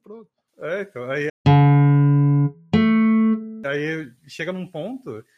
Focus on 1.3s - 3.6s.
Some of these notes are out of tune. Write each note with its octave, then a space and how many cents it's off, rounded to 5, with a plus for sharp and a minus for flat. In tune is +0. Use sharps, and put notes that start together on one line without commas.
D3 -45
A3 +10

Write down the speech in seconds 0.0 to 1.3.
pronto. É, então, aí,